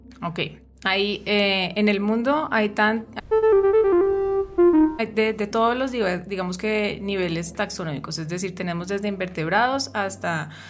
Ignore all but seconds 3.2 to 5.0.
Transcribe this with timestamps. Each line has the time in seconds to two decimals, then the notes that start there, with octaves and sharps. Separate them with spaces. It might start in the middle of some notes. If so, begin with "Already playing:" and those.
3.31 A4
3.42 A4
3.52 G4
3.63 G4
3.73 A4
3.84 G4
3.92 F4
4.01 G4
4.58 F4
4.73 D#4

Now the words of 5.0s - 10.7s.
de, todos los, digamos que, niveles taxonómicos, es decir, tenemos desde invertebrados hasta